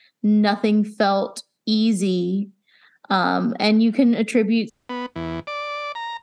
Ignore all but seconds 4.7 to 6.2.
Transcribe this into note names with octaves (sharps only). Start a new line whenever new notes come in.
B3
E2
D5
A#5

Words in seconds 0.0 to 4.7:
nothing felt easy. Um, and you can attribute